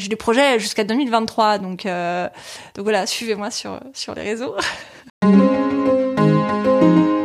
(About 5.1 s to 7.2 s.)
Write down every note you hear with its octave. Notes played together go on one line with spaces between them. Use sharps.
G3 G#3
C#4
C4
C#4
C#4
C4
D#3 G#3
G#3
C4
F3 D#4
D#4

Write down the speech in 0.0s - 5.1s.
j'ai des projets jusqu'à 2023, donc euh... donc voilà, suivez-moi sur sur les réseaux.